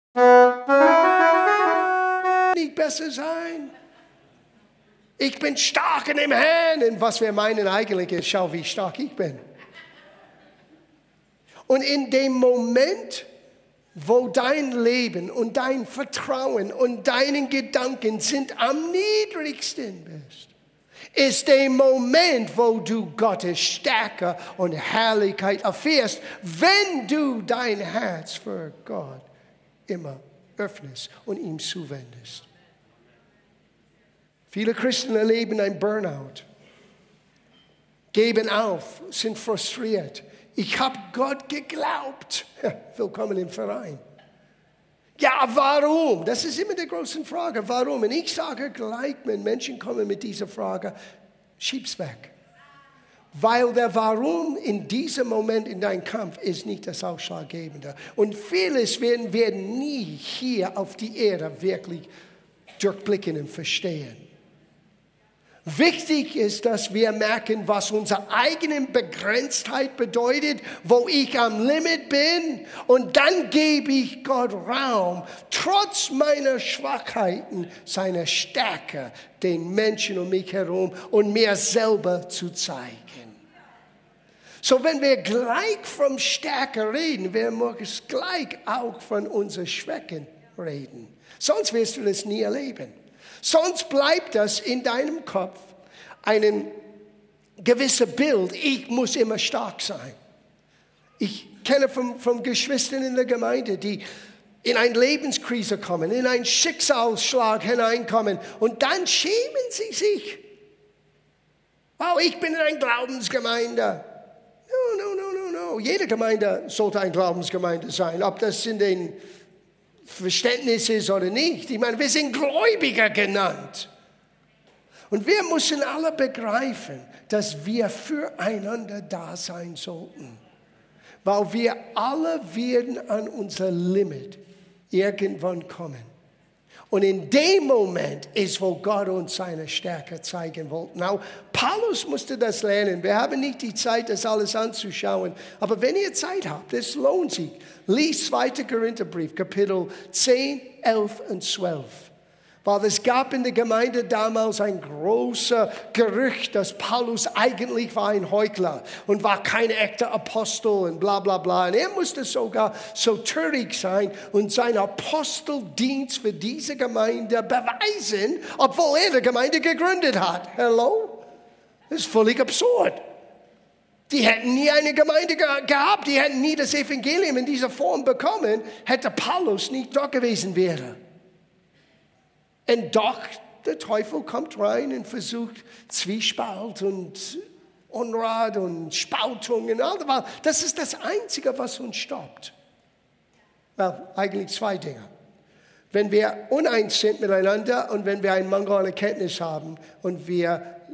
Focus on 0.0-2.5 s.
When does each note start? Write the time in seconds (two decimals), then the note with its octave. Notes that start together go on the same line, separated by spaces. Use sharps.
0.16 B3
0.68 C#4
0.80 D#4
0.85 E4
1.03 F#4
1.19 E4
1.33 F#4
1.46 G#4
1.58 F#4
1.66 E4
1.73 F#4
2.24 F#4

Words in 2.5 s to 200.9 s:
nicht besser sein. Ich bin stark in dem Herrn. Und was wir meinen eigentlich ist, schau, wie stark ich bin. Und in dem Moment, wo dein Leben und dein Vertrauen und deine Gedanken sind am niedrigsten bist, ist der Moment, wo du Gottes Stärke und Herrlichkeit erfährst, wenn du dein Herz für Gott immer öffnest und ihm zuwendest. Viele Christen erleben ein Burnout, geben auf, sind frustriert. Ich habe Gott geglaubt. Willkommen im Verein. Ja, warum? Das ist immer die große Frage. Warum? Und ich sage gleich, wenn Menschen kommen mit dieser Frage, schieb's weg. Weil der Warum in diesem Moment in deinem Kampf ist nicht das Ausschlaggebende. Und vieles werden wir nie hier auf die Erde wirklich durchblicken und verstehen. Wichtig ist, dass wir merken, was unsere eigene Begrenztheit bedeutet, wo ich am Limit bin. Und dann gebe ich Gott Raum, trotz meiner Schwachheiten, seiner Stärke den Menschen um mich herum und mir selber zu zeigen. So, wenn wir gleich von Stärke reden, wir müssen gleich auch von unseren Schwächen reden. Sonst wirst du das nie erleben. Sonst bleibt das in deinem Kopf ein gewisses Bild, ich muss immer stark sein. Ich kenne von, von Geschwistern in der Gemeinde, die in eine Lebenskrise kommen, in einen Schicksalsschlag hineinkommen und dann schämen sie sich. Wow, ich bin in einer Glaubensgemeinde. No, no, no, no, no. Jede Gemeinde sollte eine Glaubensgemeinde sein, ob das in den Verständnis ist oder nicht. Ich meine, wir sind Gläubiger genannt. Und wir müssen alle begreifen, dass wir füreinander da sein sollten. Weil wir alle werden an unser Limit irgendwann kommen. Und in dem Moment ist, wo Gott uns seine Stärke zeigen wollte. Now, Paulus musste das lernen. Wir haben nicht die Zeit, das alles anzuschauen. Aber wenn ihr Zeit habt, es lohnt sich. Lies 2. Korintherbrief, Kapitel 10, 11 und 12. Weil es gab in der Gemeinde damals ein großes Gerücht, dass Paulus eigentlich war ein Heuchler und war kein echter Apostel und bla bla bla. Und er musste sogar so töricht sein und seinen Aposteldienst für diese Gemeinde beweisen, obwohl er die Gemeinde gegründet hat. Hello? Das ist völlig absurd. Die hätten nie eine Gemeinde gehabt, die hätten nie das Evangelium in dieser Form bekommen, hätte Paulus nicht dort gewesen wäre. Und doch, der Teufel kommt rein und versucht Zwiespalt und Unrat und Spaltung und all das. Das ist das Einzige, was uns stoppt. Well, eigentlich zwei Dinge. Wenn wir uneins sind miteinander und wenn wir einen Mangel an Erkenntnis haben und wir